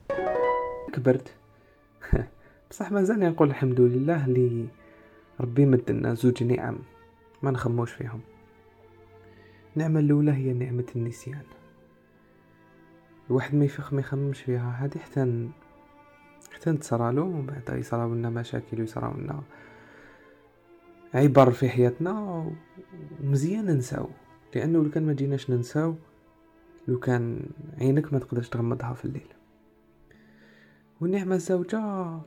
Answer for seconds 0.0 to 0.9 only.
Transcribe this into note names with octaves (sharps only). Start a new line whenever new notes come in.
C#5
F#4
D#5
B4
B5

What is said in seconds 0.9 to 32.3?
كبرت. بصح مازال نقول الحمد لله لي ربي مدنا زوج نعم ما نخموش فيهم. النعمة الأولى هي نعمة النسيان. الواحد ما يفيق ما يخممش فيها هذه حتى حتى نتصرالو ومن بعد يصراو لنا مشاكل ويصراو لنا عبر في حياتنا ومزيان ننساو. لأنه لو كان ما جيناش ننساو لو كان عينك ما تقدرش تغمضها في الليل. والنعمه الزوجة